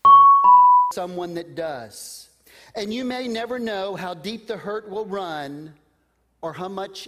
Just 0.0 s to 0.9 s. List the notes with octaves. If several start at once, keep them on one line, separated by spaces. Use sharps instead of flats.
C#6
B5